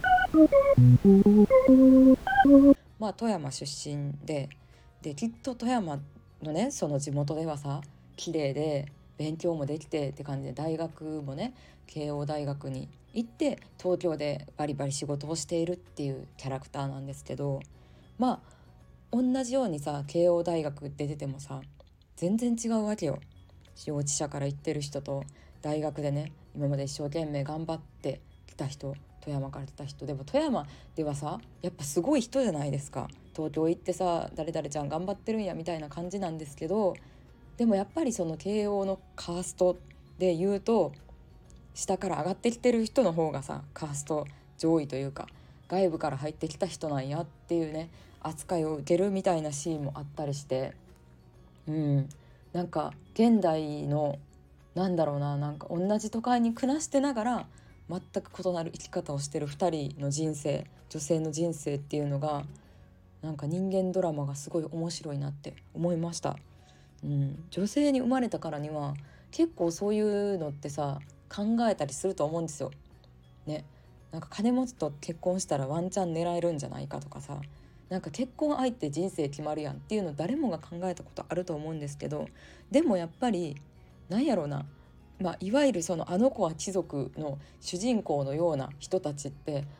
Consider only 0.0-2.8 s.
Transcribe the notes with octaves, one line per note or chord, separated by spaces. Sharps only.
F#5
D#4
C#5
B2
G3
G#3
C5
C4
G5
C#4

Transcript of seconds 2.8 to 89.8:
まあ富山出身でできっと富山のねその地元ではさ綺麗で勉強もできてって感じで大学もね慶応大学に行って東京でバリバリ仕事をしているっていうキャラクターなんですけどまあ同じようにさ慶応大学出ててもさ全然違うわけよ。幼稚舎から行ってる人と大学でね今まで一生懸命頑張ってきた人富山から来た人でも富山ではさやっぱすごい人じゃないですか東京行ってさ誰々ちゃん頑張ってるんやみたいな感じなんですけどでもやっぱりその慶応のカーストで言うと下から上がってきてる人の方がさカースト上位というか外部から入ってきた人なんやっていうね扱いを受けるみたいなシーンもあったりしてうんなんか現代のなんだろうななんか同じ都会に暮らしてながら 全く異なる生き方をしてる2人の人生女性の人生っていうのが なんか人間ドラマがすごい面白いなって思いました。うん、女性に生まれたからには結構そういうのってさ考えたりすると思うんですよ。ね、なんか金持ちと結婚したらワンチャン狙えるんじゃないかとかさ。なんか結婚相手人生決まるやんっていうの誰もが考えたことあると思うんですけどでもやっぱりなんやろうな。まあ、いわゆるそのあの子は貴族の主人公のような人たちって